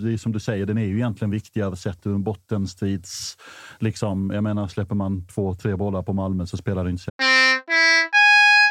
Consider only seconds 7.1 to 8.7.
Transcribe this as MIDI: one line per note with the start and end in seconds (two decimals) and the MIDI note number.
7.20 7.53 60
7.70 8.02 64
8.14 8.67 80